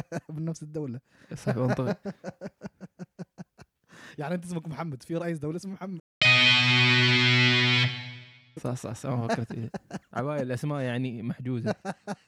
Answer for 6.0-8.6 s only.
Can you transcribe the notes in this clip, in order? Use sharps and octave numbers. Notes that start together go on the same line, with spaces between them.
B2 D#5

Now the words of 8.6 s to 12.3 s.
صح صح صح ما فكرت فيه. عباية الأسماء يعني محجوزة.